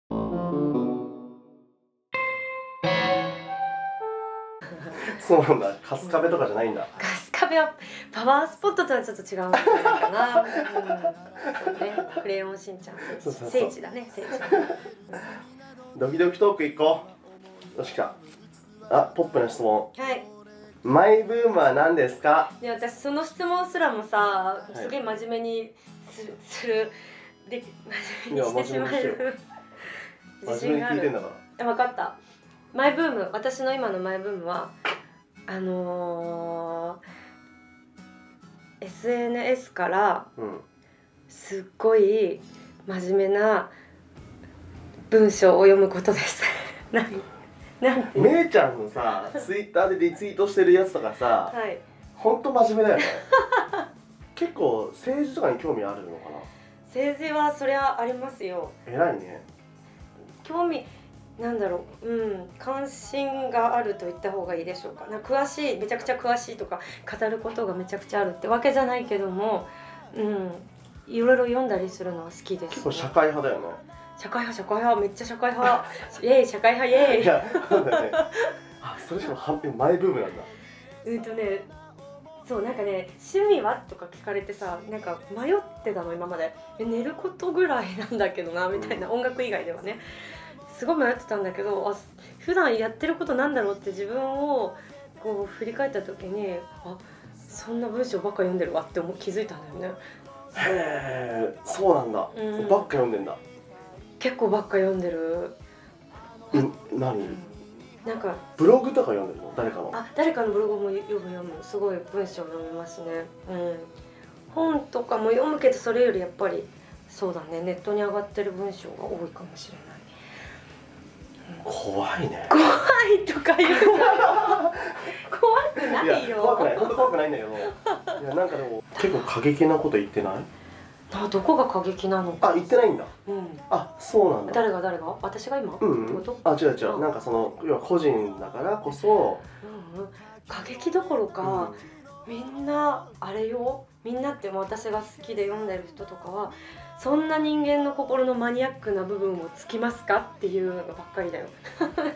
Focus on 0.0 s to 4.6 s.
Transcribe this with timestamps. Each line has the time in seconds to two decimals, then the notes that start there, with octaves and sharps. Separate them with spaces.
0.10 A1
0.31 F3
0.52 D3
0.73 B2
2.14 C5
2.84 E3 C5 C#5 F#5
3.49 G5
4.01 A4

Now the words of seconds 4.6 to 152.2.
そうなんだ。春日部とかじゃないんだ壁はパワースポットとはちょっと違うのかな、うん、そうねクレヨンしんちゃん聖地そうそうそう聖地だね聖地ドキドキトーク行こう。よしきた。あポップな質問。はい。マイブームは何ですか？で私その質問すらもさい。すげえ真面目にする,、するで真面目にしてしまえいやる自真面目に聞いてんだからあ分かった。マイブーム私の今のマイブームはあのー SNS からうん。すっごい真面目な文章を読むことです。なんなんてめいちゃんのさツイッターでリツイートしてるやつとかさはい。ほんと真面目だよね。結構政治とかに興味あるのか政治はそりゃありますよ。な偉いね。興味なんだろう。うん。関心があると言った方がいいでしょうか。な詳しいめちゃくちゃ詳しいとか語ることがめちゃくちゃあるってわけじゃないけども。うん。いろいろ読んだりするのは好きです、結構社会派だよね。社会派社会派。めっちゃ社会派。イエーイ社会派イエーイ。いやなんだよね。あそれしかもはマイブームなんだ。うんとねそうなんかね趣味はとか聞かれてさなんか迷ってたの今まで。え寝ることぐらいなんだけどなみたいな、音楽以外ではねすごい迷ってたんだけどあ普段やってることなんだろうって自分をこう振り返った時にあそんな文章ばっか読んでるわって気づいたんだよね。へえそうなんだ、うん。ばっか読んでんだ。結構ばっか読んでる、ん何？なんかブログとか読んでるの？誰かの？あ誰かのブログも読む読む。すごい文章読みますね。うん。本とかも読むけどそれよりやっぱりそうだね。ネットに上がってる文章が多いかもしれない怖いね。怖いとか言う。な怖くないよ。怖くない本当怖くないんだけど。いやなんかでも結構過激なこと言ってない？あどこが過激なのか。あ言ってないんだ。うん。あそうなんだ。誰が誰が？私が今、うん、うん。ってこと、あ違う違う、うん。なんかその要は個人だからこそ、うんうん、過激どころか、みんなあれよ。みんなって私が好きで読んでる人とかはそんな人間の心のマニアックな部分をつきますかっていうのばっかりだよ。